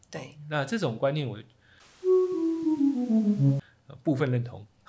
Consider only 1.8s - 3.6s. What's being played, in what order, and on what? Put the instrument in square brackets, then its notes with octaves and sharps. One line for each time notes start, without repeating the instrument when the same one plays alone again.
[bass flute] F#4
E4
D#4
C#4
B3
A3
G#3
C#3